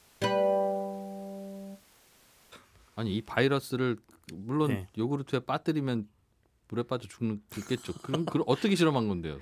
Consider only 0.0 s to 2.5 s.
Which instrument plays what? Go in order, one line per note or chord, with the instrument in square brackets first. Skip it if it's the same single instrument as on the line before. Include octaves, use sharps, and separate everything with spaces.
[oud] G3 B4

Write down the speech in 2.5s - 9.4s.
아니 이 바이러스를 물론 네. 요구르트에 빠뜨리면 물에 빠져 죽는 죽겠죠. 그럼 그럼 어떻게 실험한 건데요?